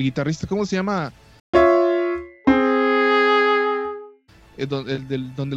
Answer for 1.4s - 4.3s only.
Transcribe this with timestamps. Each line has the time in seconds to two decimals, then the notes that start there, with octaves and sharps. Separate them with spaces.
1.53 F4 C#5 E5
2.47 C4 G#4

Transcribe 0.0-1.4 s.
guitarrista, ¿cómo se llama?